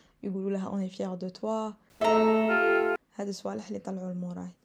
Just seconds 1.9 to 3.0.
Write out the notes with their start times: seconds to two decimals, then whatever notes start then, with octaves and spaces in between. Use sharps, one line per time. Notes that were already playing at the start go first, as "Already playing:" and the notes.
2.01 A3 A4 E5 A#5
2.49 F4 G4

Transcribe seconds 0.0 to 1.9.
يقولوا لها on est fiers de toi